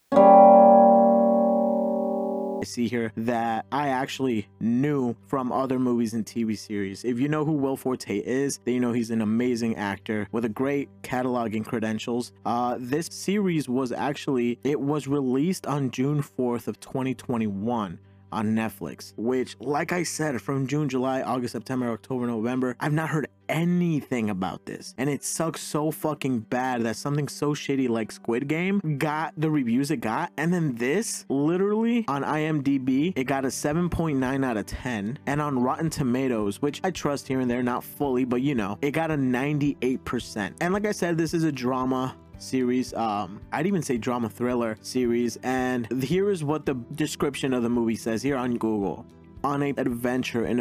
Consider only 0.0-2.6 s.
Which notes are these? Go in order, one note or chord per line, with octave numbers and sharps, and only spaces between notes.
G3 A#3 C#4